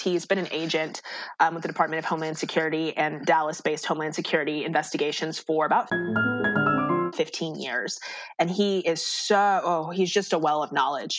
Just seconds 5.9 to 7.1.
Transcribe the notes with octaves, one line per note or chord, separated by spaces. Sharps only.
F3 G#6
A2
F6
B3
G#3 G#6
D3 F6
E6
C4 D6
F3 C6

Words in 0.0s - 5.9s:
He's been an agent um, with the Department of Homeland Security and Dallas based Homeland Security investigations for about